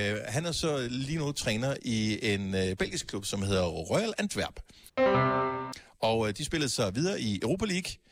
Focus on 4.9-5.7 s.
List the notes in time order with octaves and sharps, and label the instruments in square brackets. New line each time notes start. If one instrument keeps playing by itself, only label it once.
[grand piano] C4
G3
C3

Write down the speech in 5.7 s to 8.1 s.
Og øh, de spillede så videre i Europa League